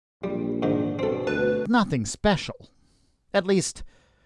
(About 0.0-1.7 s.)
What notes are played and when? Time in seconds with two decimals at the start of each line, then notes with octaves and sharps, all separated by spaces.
0.24 A#1 G3
0.62 G#2 D#3 D4
0.99 B2 C4 A4
1.27 D2 B4 A5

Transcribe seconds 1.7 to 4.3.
nothing special, at least,